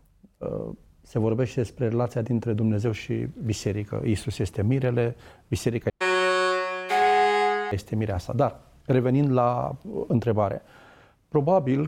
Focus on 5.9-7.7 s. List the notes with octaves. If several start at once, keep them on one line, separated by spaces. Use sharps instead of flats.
F#3
G#3 F#5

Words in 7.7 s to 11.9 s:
este mireasa. Dar, revenind la întrebare, probabil